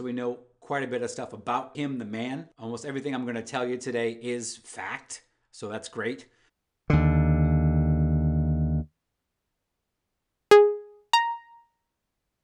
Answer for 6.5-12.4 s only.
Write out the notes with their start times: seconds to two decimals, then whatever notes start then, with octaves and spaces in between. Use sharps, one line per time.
6.90 D#2 D3
10.51 G#4
11.13 A#5